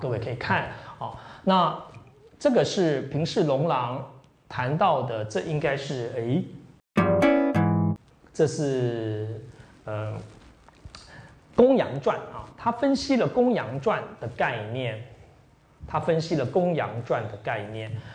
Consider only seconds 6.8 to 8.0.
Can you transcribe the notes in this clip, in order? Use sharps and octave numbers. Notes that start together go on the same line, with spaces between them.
E2 G2 F3 G3
B3 C#4 E4 D5
G#2 E3